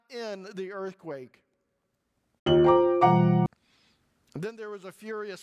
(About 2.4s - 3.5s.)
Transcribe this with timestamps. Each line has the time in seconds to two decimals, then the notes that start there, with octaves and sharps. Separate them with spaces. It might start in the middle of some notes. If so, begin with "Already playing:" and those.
2.46 D#2 D#4 F4 F#7
2.64 C5 G5 A#5 D6
3.01 B2 E3 G3 F#5 A#5 D6